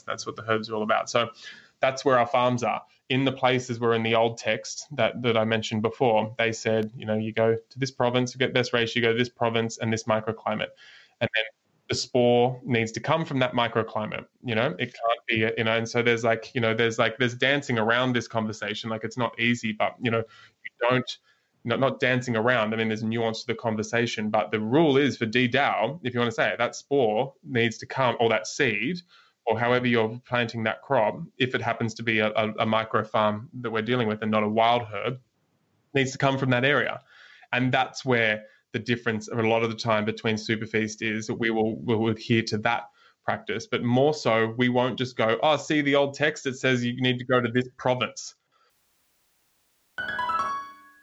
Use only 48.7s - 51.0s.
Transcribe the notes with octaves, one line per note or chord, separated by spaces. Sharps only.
F#6
G#6
B5
E6
C#6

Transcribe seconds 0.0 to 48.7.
That's what the herbs are all about. So that's where our farms are. In the places where in the old text that, that I mentioned before, they said, you know, you go to this province, you get best reishi, you go to this province and this microclimate. And then the spore needs to come from that microclimate. You know, it can't be, you know, and so there's like, you know, there's like, there's dancing around this conversation. Like it's not easy, but, you know, you don't, not, not dancing around. I mean, there's nuance to the conversation, but the rule is for D DAO, if you want to say it, that spore needs to come, or that seed or however you're planting that crop, if it happens to be a, a, a micro farm that we're dealing with and not a wild herb, needs to come from that area. And that's where the difference of a lot of the time between Superfeast is that we will will adhere to that practice, but more so we won't just go, oh, see the old text, it says you need to go to this province